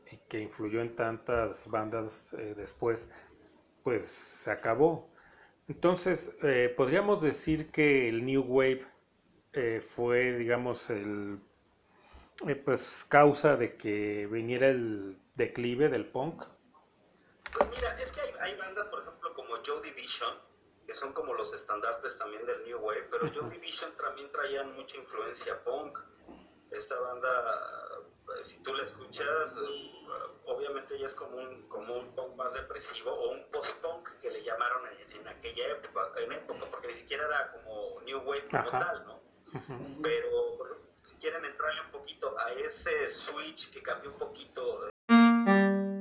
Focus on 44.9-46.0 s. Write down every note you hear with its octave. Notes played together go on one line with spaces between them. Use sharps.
A#3
G3